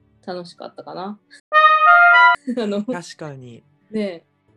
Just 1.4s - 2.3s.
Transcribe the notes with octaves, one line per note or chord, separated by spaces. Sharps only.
D#5
F5
B5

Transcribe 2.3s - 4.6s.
あの確かにね